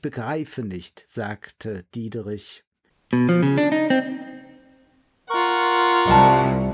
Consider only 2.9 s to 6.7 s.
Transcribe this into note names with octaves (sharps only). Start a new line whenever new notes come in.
B2
F3
C#3
D4
D#4
C4
F4 A#4 F#5 C#6
C2 D#5 G5 A5